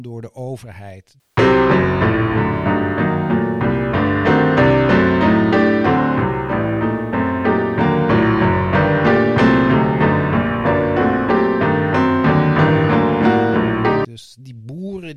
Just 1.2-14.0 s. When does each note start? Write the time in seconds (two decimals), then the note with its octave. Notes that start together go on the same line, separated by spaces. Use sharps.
1.37 C2 C3 F#3 C4 G4
1.70 F#1 F#2 F#3
2.01 A#1 A2 A3
2.33 F#2 D3 A3
2.66 G2 F#3 A3 D#4
2.97 F#2 D#3 F#3 A#3 D#4
3.30 A#2 F#3 A3
3.61 C2 A#2 G3
3.93 G1 G2 D3 A3
4.25 G2 D#3 A3 C4 F#4
4.57 C2 C3 G3 D4
4.89 F#2 F#3 A3 C4
5.21 A2 F#3 A3 D#4
5.53 A2 A3 D4 G4
5.84 D2 D3 F#3 C4 F#4
6.17 C2 C3 F#3
6.49 A1 A2 G3
6.81 A#2 A3 D#4
7.13 F#2 F#3 A3 C4
7.44 A#2 F#3 A3 D#4 G4
7.77 D#2 D3 F#3 A#3
8.09 A#1 A2 F#3
8.41 F#1 F#2 F#3
8.73 G1 G2 D#3 G3
9.05 A#2 A3 D4 G4
9.36 C2 A#2 F#3 A3 C4
9.69 D2 C3 F#3 A3 D#4
10.00 G1 F#2 D3 A3 D#4
10.33 A#1 A#2 G3
10.64 G1 F#2 F#3 A#3 D4
10.96 A#1 A#2 A3 C4 F#4
11.28 A#2 F#3 A3 C4 G4
11.61 G2 D#3 A3
11.93 F#2 F#3 C4
12.24 D#2 D3 F#3
12.56 A1 G2 D#3
12.89 D2 D3 F#3 A#3
13.21 A2 G3 A#3 F#4
13.53 A#1 A2 F#3
13.85 D3 A3 D#4 G4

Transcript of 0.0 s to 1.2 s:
door de overheid.